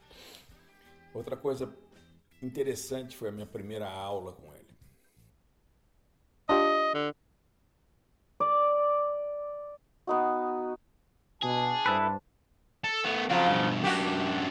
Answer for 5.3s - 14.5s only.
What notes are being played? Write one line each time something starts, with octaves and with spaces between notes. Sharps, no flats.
D4 F4 G4 D#5
D3
D5
B3 D#4 F#4
B2 D4 G#4 A5
G2 E4 A4 B4 C5
A4
A3 B3
C#3 F3 F#3 C4 F4
G2 B2
F#2 D4 F#4 G4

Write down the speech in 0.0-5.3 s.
Outra coisa interessante foi a minha primeira aula com ele.